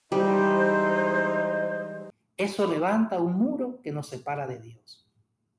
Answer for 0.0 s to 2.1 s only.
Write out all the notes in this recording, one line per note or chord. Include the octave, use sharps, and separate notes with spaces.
E3 G3 G#3 D#4 C5